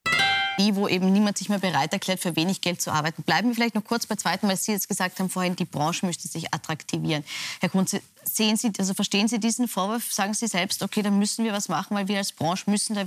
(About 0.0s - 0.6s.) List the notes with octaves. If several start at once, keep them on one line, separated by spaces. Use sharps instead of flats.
E5
F5
G5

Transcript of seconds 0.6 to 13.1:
die, wo eben niemand sich mehr bereit erklärt, für wenig Geld zu arbeiten. Bleiben wir vielleicht noch kurz bei zweiten, weil Sie jetzt gesagt haben vorhin, die Branche müsste sich attraktivieren. Herr Kunze, sehen Sie, also verstehen Sie diesen Vorwurf? Sagen Sie selbst, okay, da müssen wir was machen, weil wir als Branche müssen da